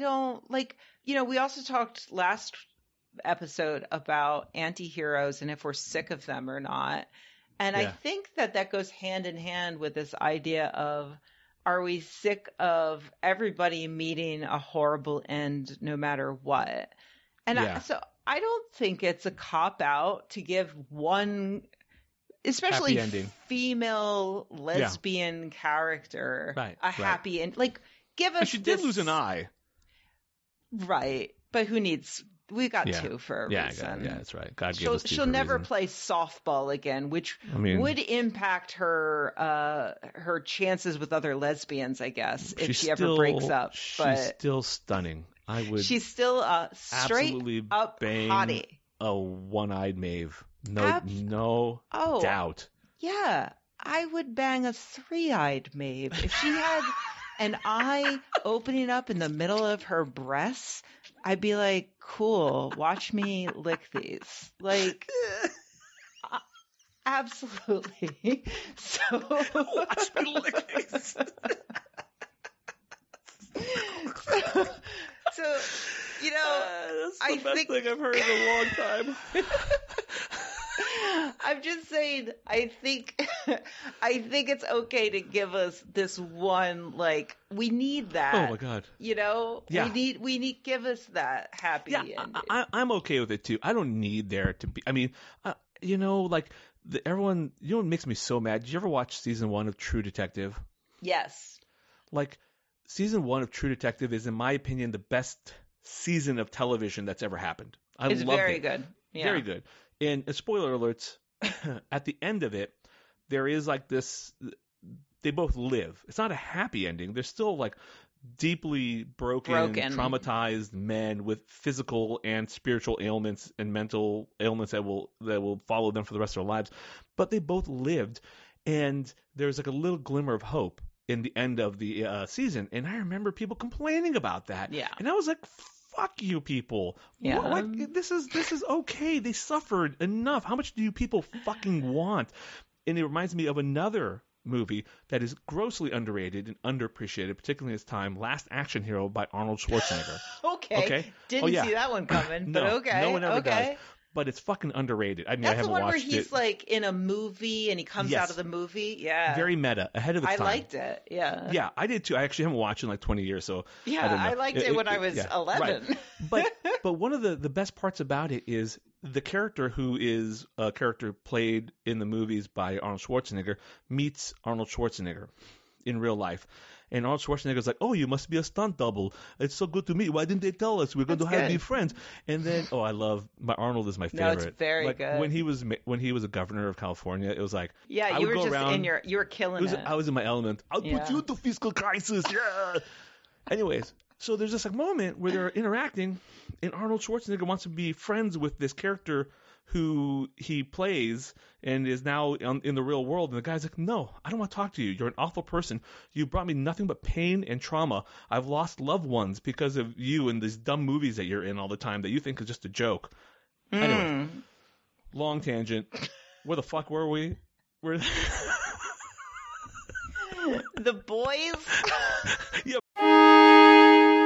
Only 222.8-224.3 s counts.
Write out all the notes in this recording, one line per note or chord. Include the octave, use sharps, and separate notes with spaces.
D#4 G#4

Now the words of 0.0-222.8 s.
don't like, you know, we also talked last episode about anti-heroes and if we're sick of them or not. And I think that that goes hand in hand with this idea of are we sick of everybody meeting a horrible end no matter what? And Yeah. I, so I don't think it's a cop out to give one especially female lesbian character Right, a right. happy end like give us But she did this- lose an eye. right but who needs we got Yeah. two for a Yeah, reason yeah, that's right. God gave she'll us two she'll never reason. play softball again, which I mean- would impact her uh her chances with other lesbians, I guess, if She's she ever still- breaks up. She's But still stunning. I would She's still a straight up bang hottie. a one-eyed Maeve. No, Abs- no Oh, doubt. yeah. I would bang a three-eyed Maeve if she had an eye opening up in the middle of her breasts. I'd be like, cool. Watch me lick these. Like, uh, absolutely. So, Watch me lick these. so, you know, that's the I best think- thing I've heard in a long time. I'm just saying, I think, I think it's okay to give us this one, like, we need that. oh my god. You know, Yeah. we need, we need, give us that happy Yeah, ending. I, I, I'm okay with it too. I don't need there to be. I mean, uh, you know, like the, everyone. You know what makes me so mad? Did you ever watch season one of True Detective? yes. Like season one of True Detective is, in my opinion, the best season of television that's ever happened. I It's loved very it. good. Yeah. Very good. And uh, spoiler alerts, at the end of it, there is like this. They both live. It's not a happy ending. They're still like deeply broken, Broken. traumatized men with physical and spiritual ailments and mental ailments that will that will follow them for the rest of their lives. But they both lived, and there's like a little glimmer of hope in the end of the uh, season. And I remember people complaining about that. Yeah. And I was like, "Fuck you, people! Yeah. What- like this is this is okay. They suffered enough. How much do you people fucking want?" And it reminds me of another movie that is grossly underrated and underappreciated, particularly in its time. Last Action Hero by Arnold Schwarzenegger. Okay. Okay. Didn't Oh, yeah. see that one coming, no, but okay. no one ever okay. does. But it's fucking underrated. I mean, I That's the haven't one where he's it. like in a movie and he comes Yes. out of the movie. Yeah. Very meta, ahead of its I time. liked it. Yeah. Yeah, I did too. I actually haven't watched it in like 20 years, so Yeah, I. I liked it when I was 11. right. but but one of the the best parts about it is the character who is a character played in the movies by Arnold Schwarzenegger meets Arnold Schwarzenegger in real life. And Arnold Schwarzenegger's like, "Oh, you must be a stunt double. It's so good to meet. Why didn't they tell us? We're going That's to have good. be friends." And then, oh, I love my Arnold is my favorite. No, it's very like, good. When he was when he was a governor of California, it was like, Yeah, I you were just around, in your, you were it killing was, it. I was in my element. I'll Yeah. put you into fiscal crisis. Yeah. Anyways, so there's this like moment where they're interacting, and Arnold Schwarzenegger wants to be friends with this character who he plays and is now on, in the real world. And the guy's like, "No, I don't want to talk to you. You're an awful person. You brought me nothing but pain and trauma. I've lost loved ones because of you and these dumb movies that you're in all the time that you think is just a joke." Anyway, Mm. long tangent. Where the fuck were we? Where? the boys. yeah,